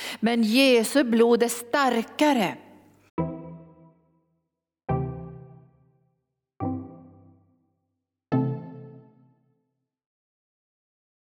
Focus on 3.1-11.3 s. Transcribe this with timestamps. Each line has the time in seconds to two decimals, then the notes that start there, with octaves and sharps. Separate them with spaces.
3.18 E2 E3 C4 E4
4.89 D2 C3 E3 C4 G4
6.60 G2 E3 C4 G4
8.32 C3 E3 A3 C4 A4